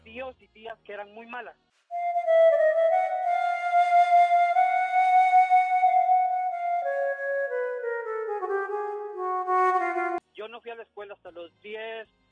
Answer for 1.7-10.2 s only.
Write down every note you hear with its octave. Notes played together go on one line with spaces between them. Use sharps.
F5
F5
E5
D5
D#5
E5
F#5
F5
F#5
F5
F#5
F#5
F5
C#5
C#5
B4
A#4
A4
G#4
F#4
G4
G#4
F#4
F#4
F#4
F4
F4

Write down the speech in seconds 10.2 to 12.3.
Yo no fui a la escuela hasta los 10.